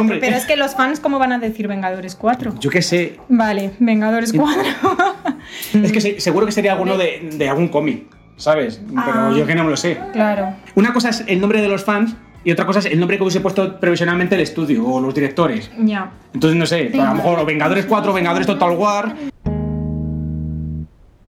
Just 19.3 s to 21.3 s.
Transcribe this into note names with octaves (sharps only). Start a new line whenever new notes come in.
D#2 G#3